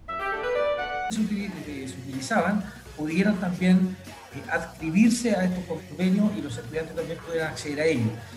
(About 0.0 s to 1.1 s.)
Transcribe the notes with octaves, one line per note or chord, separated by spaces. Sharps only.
F#2 E5
G4
D3 A3 D4 A4
B4
B2 D5
A3 D4 F#5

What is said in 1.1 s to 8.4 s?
se, utilizaban, pudieran también eh, adscribirse a estos convenios y los estudiantes también pudieran acceder a ellos.